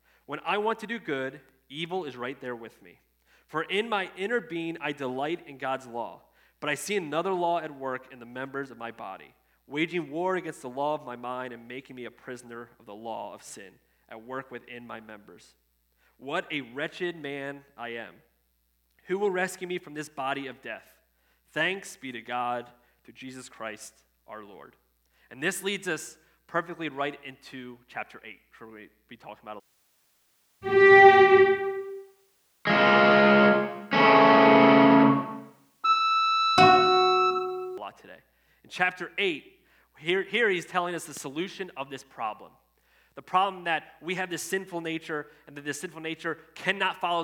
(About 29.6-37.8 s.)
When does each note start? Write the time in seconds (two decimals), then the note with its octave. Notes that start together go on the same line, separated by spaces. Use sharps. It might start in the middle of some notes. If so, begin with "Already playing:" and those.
30.66 G4
32.67 G#3 F4
33.93 C#3 A3 C#4
35.84 E6
36.58 F#4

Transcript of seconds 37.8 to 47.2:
lot today. In chapter 8, here, here he's telling us the solution of this problem. The problem that we have this sinful nature and that this sinful nature cannot follow